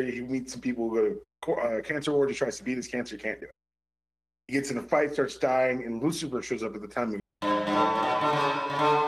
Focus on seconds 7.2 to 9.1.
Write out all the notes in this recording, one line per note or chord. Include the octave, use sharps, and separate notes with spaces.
G2
G2
A2
A2
B2
D3
C#3
C#3
D3